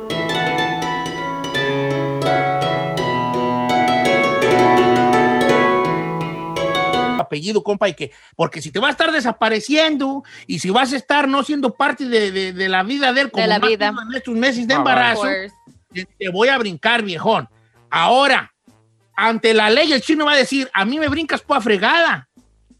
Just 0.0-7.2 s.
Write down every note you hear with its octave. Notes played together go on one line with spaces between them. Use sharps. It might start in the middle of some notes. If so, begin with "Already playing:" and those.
Already playing: A3
E3 E5
A5
F#5
E3
A5
E4 B5
B5
C#4
B5
C#3 A5
E4
C#4 E5 F#5
E3 E5
B2 B5
B2
E4 F#5
E5
A3 C#5
C#5
B2 A4
F#4
E4
B2 F#4
F#4
E4 A4
C#5
A3 B4
E3
E3
E4 C#5
F#5
B3 F#5